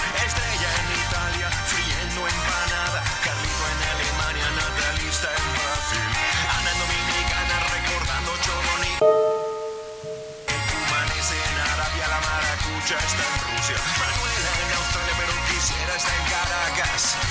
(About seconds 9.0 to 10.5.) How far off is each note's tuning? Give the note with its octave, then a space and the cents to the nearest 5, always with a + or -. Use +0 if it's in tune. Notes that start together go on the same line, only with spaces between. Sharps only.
A4 +5 D#5 +0